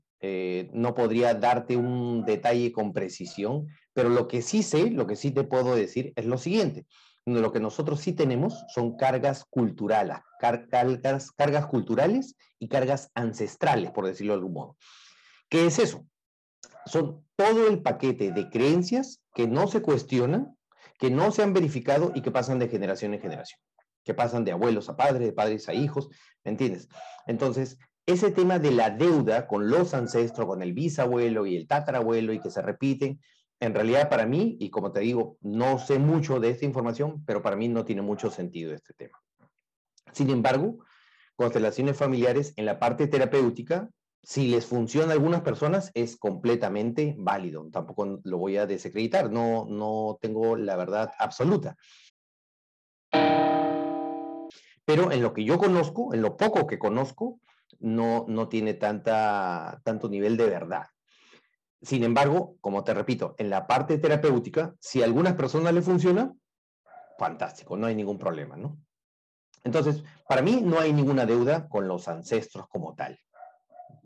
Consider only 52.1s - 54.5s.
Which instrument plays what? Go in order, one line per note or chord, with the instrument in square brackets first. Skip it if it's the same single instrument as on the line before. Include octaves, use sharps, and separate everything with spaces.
[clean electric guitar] D4 E4 A#4 D#5 E5 G5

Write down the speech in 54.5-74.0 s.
pero en lo que yo conozco, en lo poco que conozco, no, no tiene tanta, tanto nivel de verdad. Sin embargo, como te repito, en la parte terapéutica, si a algunas personas le funciona, fantástico, no hay ningún problema, ¿no? Entonces, para mí no hay ninguna deuda con los ancestros como tal.